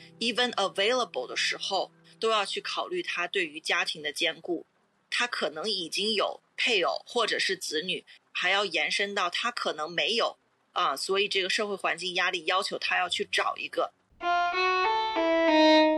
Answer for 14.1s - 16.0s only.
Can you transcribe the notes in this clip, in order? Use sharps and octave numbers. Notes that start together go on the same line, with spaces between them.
F4
F#4
A4
E4
D#4